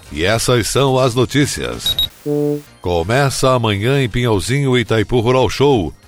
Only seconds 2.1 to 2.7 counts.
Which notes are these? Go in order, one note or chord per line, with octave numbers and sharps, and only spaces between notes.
D3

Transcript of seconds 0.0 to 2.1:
E essas são as notícias.